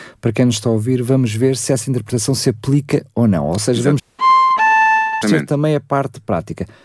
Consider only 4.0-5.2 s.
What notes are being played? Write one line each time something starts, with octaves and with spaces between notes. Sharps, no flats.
C6
A5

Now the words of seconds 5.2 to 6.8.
vamos ter também a parte prática.